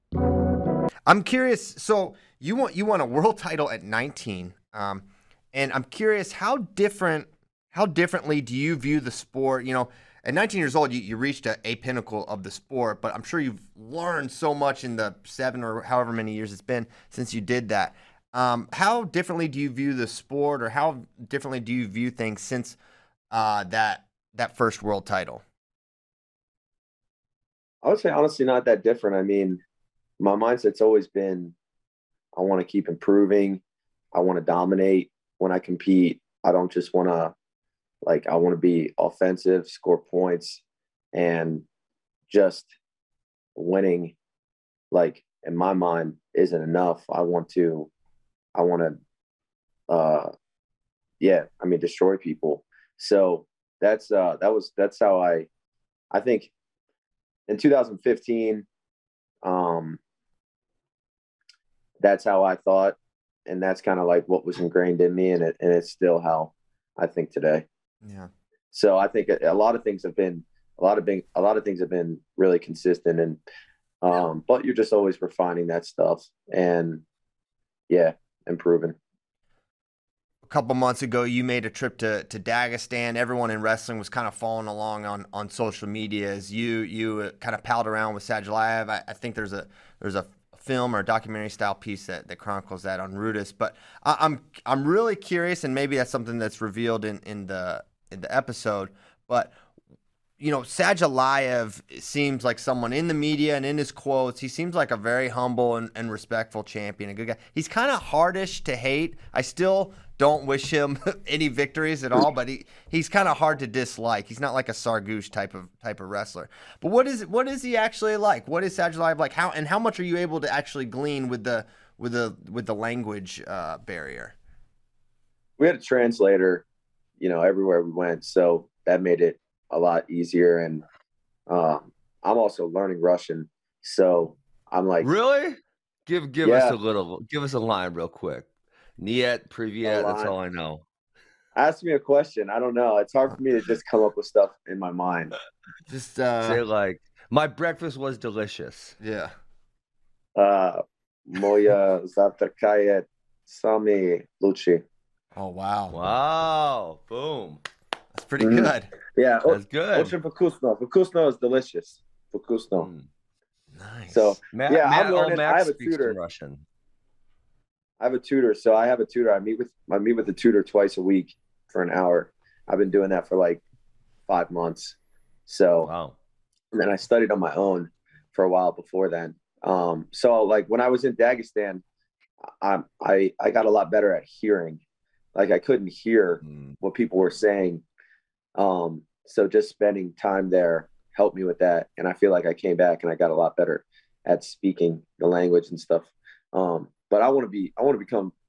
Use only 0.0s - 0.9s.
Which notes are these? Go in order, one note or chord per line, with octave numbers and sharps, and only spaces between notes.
E2 C#3 F#3 B3
D#3 F#3 B3 E4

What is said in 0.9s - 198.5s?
I'm curious. So you want you won a world title at 19, um, and I'm curious how different how differently do you view the sport? You know, at 19 years old, you, you reached a, a pinnacle of the sport, but I'm sure you've learned so much in the seven or however many years it's been since you did that. Um, how differently do you view the sport, or how differently do you view things since uh, that that first world title? I would say honestly not that different. I mean, my mindset's always been I want to keep improving. I want to dominate when I compete. I don't just want to like I want to be offensive, score points, and just winning. Like in my mind, isn't enough. I want to, I want to, uh, yeah. I mean, destroy people. So that's uh, that was that's how I, I think, in 2015, um, that's how I thought, and that's kind of like what was ingrained in me, and it and it's still how I think today. Yeah. So I think a, a lot of things have been a lot of being a lot of things have been really consistent, and um, but you're just always refining that stuff, and yeah, improving. A couple months ago, you made a trip to to Dagestan. Everyone in wrestling was kind of following along on on social media as you you uh, kind of palled around with Sadulayev. I, I think there's a there's a film or a documentary style piece that, that chronicles that on Rudis. But I, I'm I'm really curious, and maybe that's something that's revealed in, in the in the episode. But you know, Sadulayev seems like someone in the media and in his quotes. He seems like a very humble and, and respectful champion, a good guy. He's kind of hardish to hate. I still don't wish him any victories at all, but he, he's kind of hard to dislike. He's not like a Sargouche type of type of wrestler. But what is what is he actually like? What is Sadulayev like? How and how much are you able to actually glean with the with the with the language uh, barrier? We had a translator, you know, everywhere we went, so that made it a lot easier. And um, I'm also learning Russian, so I'm like, really? Give give Yeah. us a little, give us a line real quick. Niet, privyet. That's all I know. ask me a question. I don't know. It's hard for me to just come up with stuff in my mind. Just uh, Say like, my breakfast was delicious. yeah. Uh, Moya Zatakayet Sami Luci. Oh wow, Wow, boom, that's pretty Mhm. good. Yeah, that's good. Ocean Vkusno. Vkusno is delicious. Vkusno. Mm. Nice. So Matt, Yeah, I'm Matt learning. I have a tutor. Russian. I have a tutor, so I have a tutor. I meet with I meet with the tutor twice a week for an hour. I've been doing that for like five months. So Wow. and then I studied on my own for a while before then. Um, so like when I was in Dagestan, I, I I got a lot better at hearing. Like I couldn't hear Mm. what people were saying. Um, so just spending time there helped me with that, and I feel like I came back and I got a lot better at speaking the language and stuff. Um, but I want to be I want to become